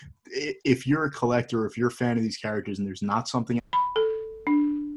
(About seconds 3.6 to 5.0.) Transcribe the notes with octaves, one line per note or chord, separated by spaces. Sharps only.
B5
A4
D4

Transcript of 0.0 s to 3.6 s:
If you're a collector, if you're a fan of these characters, and there's not something